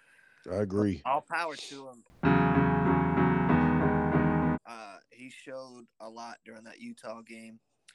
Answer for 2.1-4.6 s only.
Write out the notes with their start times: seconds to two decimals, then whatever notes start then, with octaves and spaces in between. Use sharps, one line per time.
2.23 E2 C#3 F#3
2.55 E2 C#3 F#3
2.85 E2 C#3 F#3
3.17 E2 C#3 F#3
3.49 E2 D#3 G#3 B3
3.80 E2 D#3 G#3 B3
4.12 E2 D#3 G#3 B3
4.42 B3